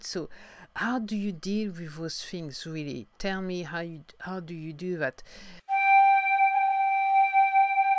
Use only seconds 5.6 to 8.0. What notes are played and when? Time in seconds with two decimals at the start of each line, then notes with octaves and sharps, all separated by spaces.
5.69 G5
6.54 G#5
6.58 G5